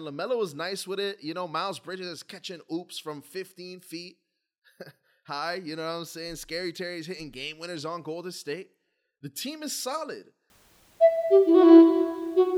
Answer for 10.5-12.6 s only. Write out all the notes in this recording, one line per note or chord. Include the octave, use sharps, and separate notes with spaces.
E5
G4
E4
F#4
E4
F#4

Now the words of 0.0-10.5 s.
LaMelo was nice with it. You know, Miles Bridges is catching oops from 15 feet high. You know what I'm saying? Scary Terry's hitting game winners on Golden State. The team is solid.